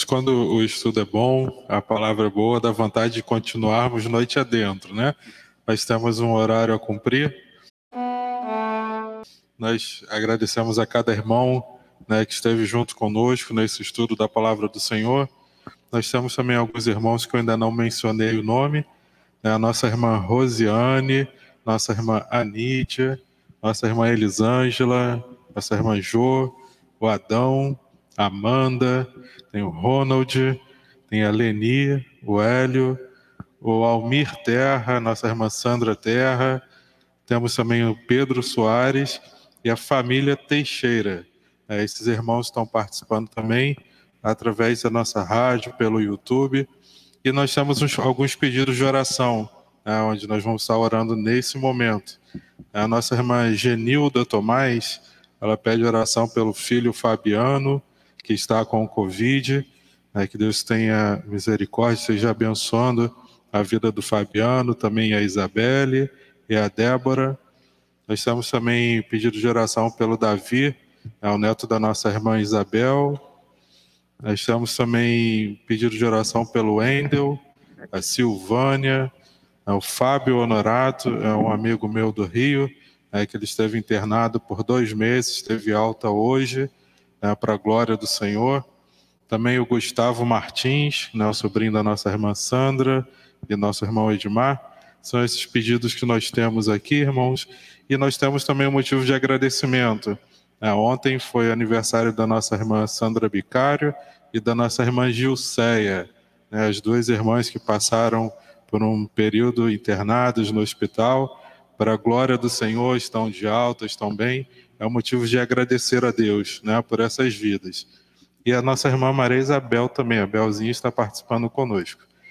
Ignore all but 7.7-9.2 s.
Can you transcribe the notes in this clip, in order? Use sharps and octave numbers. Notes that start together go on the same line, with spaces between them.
B3
A3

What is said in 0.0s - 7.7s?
Quando o estudo é bom, a palavra é boa, dá vontade de continuarmos noite adentro, né? Nós temos um horário a cumprir.